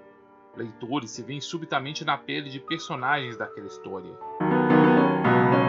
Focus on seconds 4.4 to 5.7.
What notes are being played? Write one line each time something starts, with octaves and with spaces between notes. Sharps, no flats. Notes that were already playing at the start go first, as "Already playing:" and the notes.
Already playing: D#2 D#3 F#3
B3
D#2 D#3 F#3 B3
B3
C#4
C#2 B2 F#3 B3
C#4